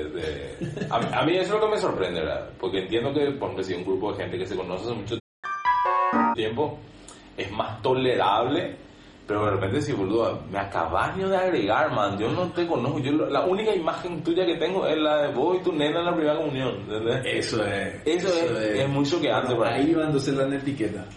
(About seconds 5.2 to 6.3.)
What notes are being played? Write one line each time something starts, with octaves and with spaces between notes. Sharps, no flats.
D6 G6 A6
B5 G#6
F#4 C5 C#5 A5
A#3 D4 G4 A#4 D#6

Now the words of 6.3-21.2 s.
tiempo es más tolerable, pero de repente si, boludo, me acabas de agregar, man, yo no te conozco, yo la única imagen tuya que tengo es la de vos y tu nena en la primera comunión, ¿entendés? Eso es. Eso es- es muy choqueante para Ahí va entonces la etiqueta.